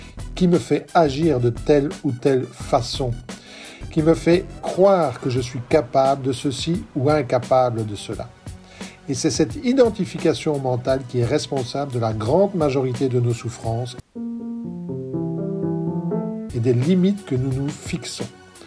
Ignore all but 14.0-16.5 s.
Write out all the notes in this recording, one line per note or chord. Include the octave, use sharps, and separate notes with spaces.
A#3
A#3
F3
C3
E3
G3
E3
F3
A3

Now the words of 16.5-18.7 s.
et des limites que nous nous fixons.